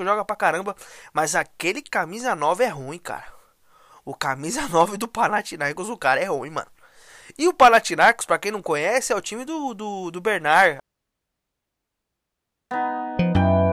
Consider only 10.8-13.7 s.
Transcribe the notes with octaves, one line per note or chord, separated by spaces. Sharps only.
B3 D#4
F3
F#2 E3 G5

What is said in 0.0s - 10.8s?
joga pra caramba, mas aquele camisa 9 é ruim, cara. O camisa 9 do Panathinaikos, o cara é ruim, mano. E o Panathinaikos, para quem não conhece, é o time do, do, do Bernard,